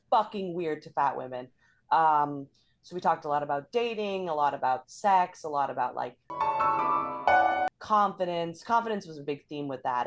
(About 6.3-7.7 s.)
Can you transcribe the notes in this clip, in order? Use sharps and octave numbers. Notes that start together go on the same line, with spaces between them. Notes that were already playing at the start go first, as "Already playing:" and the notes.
Already playing: B5 C#6
A5 C#6
C#6 E6
B5 D6
D5 F#5